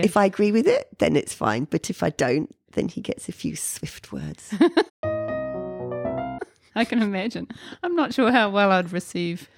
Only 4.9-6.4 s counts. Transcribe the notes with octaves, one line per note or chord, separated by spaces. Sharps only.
A2 D#5
C2 D#5
F#3
B2
D5
C2 E5
F5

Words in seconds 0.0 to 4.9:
If I agree with it, then it's fine. But if I don't, then he gets a few swift words.